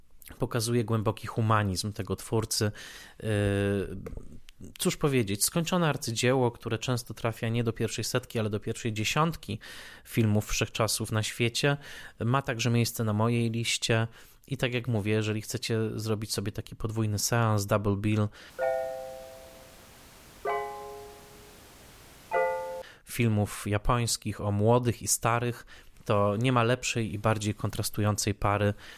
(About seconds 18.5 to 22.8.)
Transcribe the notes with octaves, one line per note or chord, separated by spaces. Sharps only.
C5 E5 G5
G#4 C#5 F5 G#5 C6
A4 C5 F5 A5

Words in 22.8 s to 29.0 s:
filmów japońskich o młodych i starych, to nie ma lepszej i bardziej kontrastującej pary